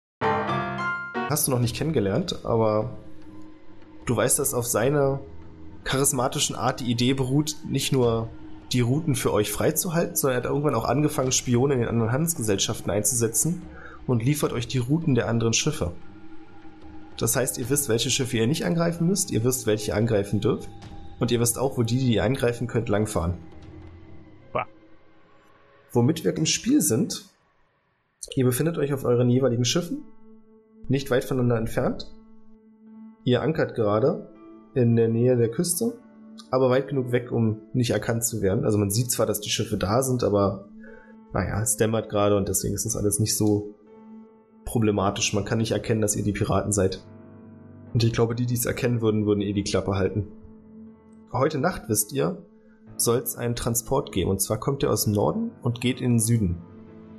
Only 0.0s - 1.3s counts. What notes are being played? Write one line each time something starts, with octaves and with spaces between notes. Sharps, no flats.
A1 G#2 A4 G5 C6
C2 F4 D6
C6 F6
A#3 F#4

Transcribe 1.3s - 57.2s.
hast du noch nicht kennengelernt, aber du weißt, dass auf seiner charismatischen Art die Idee beruht, nicht nur die Routen für euch freizuhalten, sondern er hat irgendwann auch angefangen, Spione in den anderen Handelsgesellschaften einzusetzen und liefert euch die Routen der anderen Schiffe. Das heißt, ihr wisst, welche Schiffe ihr nicht angreifen müsst, ihr wisst, welche ihr angreifen dürft und ihr wisst auch, wo die, die ihr angreifen könnt, langfahren. Bah. Womit wir im Spiel sind, Ihr befindet euch auf euren jeweiligen Schiffen, nicht weit voneinander entfernt. Ihr ankert gerade in der Nähe der Küste, aber weit genug weg, um nicht erkannt zu werden. Also man sieht zwar, dass die Schiffe da sind, aber naja, es dämmert gerade und deswegen ist das alles nicht so problematisch. Man kann nicht erkennen, dass ihr die Piraten seid. Und ich glaube, die, die es erkennen würden, würden eh die Klappe halten. Heute Nacht, wisst ihr, soll es einen Transport geben. Und zwar kommt ihr aus dem Norden und geht in den Süden.